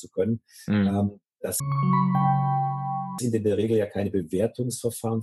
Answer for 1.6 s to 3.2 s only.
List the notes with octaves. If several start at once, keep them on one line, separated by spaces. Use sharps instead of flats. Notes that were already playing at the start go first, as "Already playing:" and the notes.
Already playing: C#3 C#6
C#6
F#3
B5
C#3 G5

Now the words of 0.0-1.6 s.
zu können. Mhm. Ähm, das